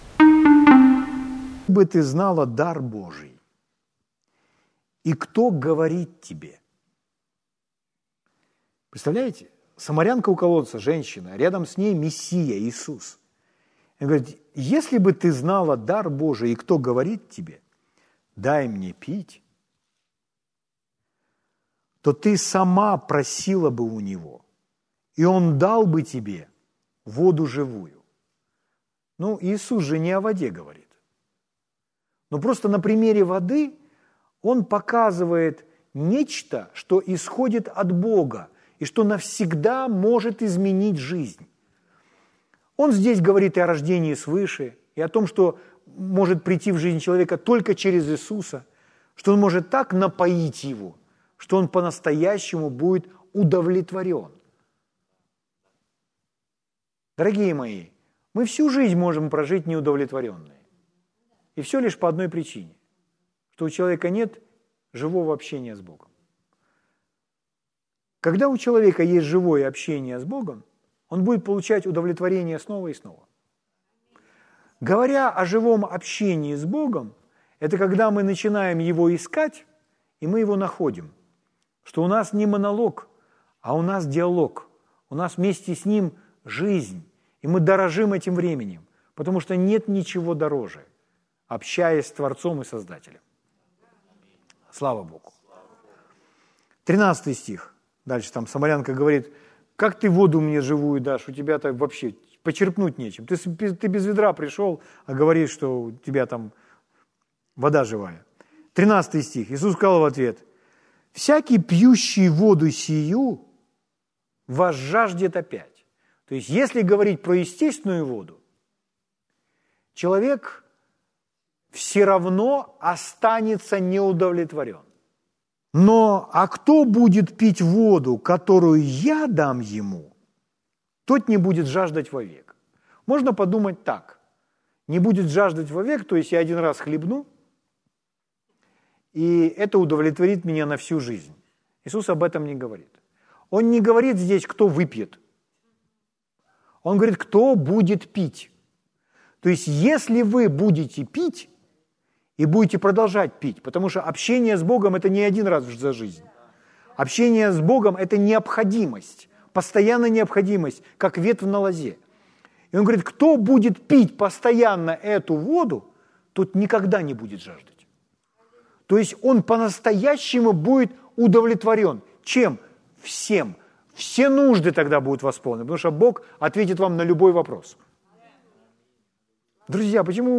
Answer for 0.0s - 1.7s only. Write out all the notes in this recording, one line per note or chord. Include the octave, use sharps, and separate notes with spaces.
D#4
D4
D4
C4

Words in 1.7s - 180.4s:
бы ты знала дар Божий, и кто говорит тебе? Представляете? Самарянка у колодца, женщина, рядом с ней Мессия, Иисус. И говорит, если бы ты знала дар Божий, и кто говорит тебе, дай мне пить, то ты сама просила бы у него, и он дал бы тебе воду живую. Ну, Иисус же не о воде говорит. Но просто на примере воды он показывает нечто, что исходит от Бога и что навсегда может изменить жизнь. Он здесь говорит и о рождении свыше, и о том, что может прийти в жизнь человека только через Иисуса, что он может так напоить его, что он по-настоящему будет удовлетворен. Дорогие мои, мы всю жизнь можем прожить неудовлетворенные. И все лишь по одной причине, что у человека нет живого общения с Богом. Когда у человека есть живое общение с Богом, он будет получать удовлетворение снова и снова. Говоря о живом общении с Богом, это когда мы начинаем его искать, и мы его находим. Что у нас не монолог, а у нас диалог. У нас вместе с ним жизнь. И мы дорожим этим временем, потому что нет ничего дороже, общаясь с Творцом и Создателем. Слава Богу. 13 стих. Дальше там Самарянка говорит, как ты воду мне живую дашь, у тебя так вообще почерпнуть нечем. Ты, ты без ведра пришел, а говоришь, что у тебя там вода живая. 13 стих. Иисус сказал в ответ, «Всякий, пьющий воду сию, вас жаждет опять». То есть, если говорить про естественную воду, человек все равно останется неудовлетворен. Но а кто будет пить воду, которую я дам ему, тот не будет жаждать вовек. Можно подумать так. Не будет жаждать вовек, то есть я один раз хлебну, и это удовлетворит меня на всю жизнь. Иисус об этом не говорит. Он не говорит здесь, кто выпьет. Он говорит, кто будет пить. То есть, если вы будете пить, и будете продолжать пить, потому что общение с Богом– это не один раз за жизнь. Общение с Богом– это необходимость, постоянная необходимость, как ветвь на лозе. И он говорит, кто будет пить постоянно эту воду, тот никогда не будет жаждать. То есть он по-настоящему будет удовлетворен. Чем? Всем. Все нужды тогда будут восполнены, потому что Бог ответит вам на любой вопрос. Друзья, почему